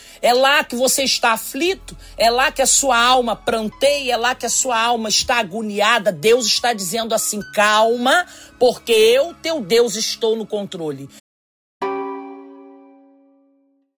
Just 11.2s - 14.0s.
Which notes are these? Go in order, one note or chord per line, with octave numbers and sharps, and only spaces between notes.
C#4 G4 G5 B5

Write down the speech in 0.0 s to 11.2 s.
É lá que você está aflito, é lá que a sua alma pranteia, é lá que a sua alma está agoniada. Deus está dizendo assim: calma, porque eu, teu Deus, estou no controle.